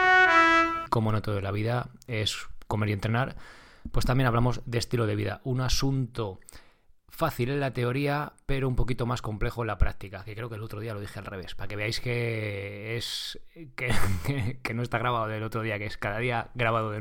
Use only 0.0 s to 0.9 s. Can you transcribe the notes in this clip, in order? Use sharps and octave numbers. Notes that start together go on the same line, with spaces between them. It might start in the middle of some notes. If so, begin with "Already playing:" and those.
Already playing: F#4
E4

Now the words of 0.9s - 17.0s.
como no todo en la vida es comer y entrenar, pues también hablamos de estilo de vida, un asunto fácil en la teoría, pero un poquito más complejo en la práctica, que creo que el otro día lo dije al revés, para que veáis que es que, no está grabado del otro día, que es cada día grabado de